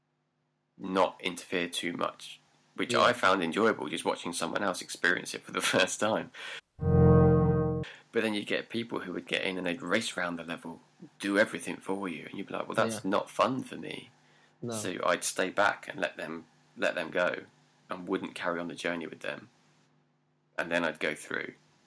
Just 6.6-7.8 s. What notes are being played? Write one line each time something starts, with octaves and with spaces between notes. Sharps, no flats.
F1 D#3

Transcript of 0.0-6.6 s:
not interfere too much, which Yeah. I found enjoyable just watching someone else experience it for the first time.